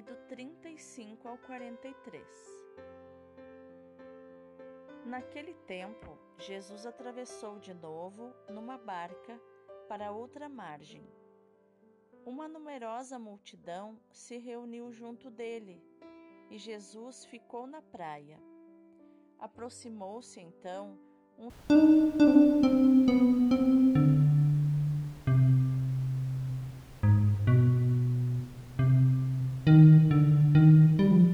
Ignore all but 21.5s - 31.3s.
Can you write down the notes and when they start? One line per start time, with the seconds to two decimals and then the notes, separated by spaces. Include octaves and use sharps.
21.70 D4
21.76 D#4
22.20 D4
22.27 C4
22.35 D4
22.63 C4
23.08 B3
23.51 C4
23.95 D3
25.27 C3
27.03 G#2
27.47 B2
28.79 C3
29.67 D#3
30.11 D3
30.55 D#3
30.99 G3
31.11 F3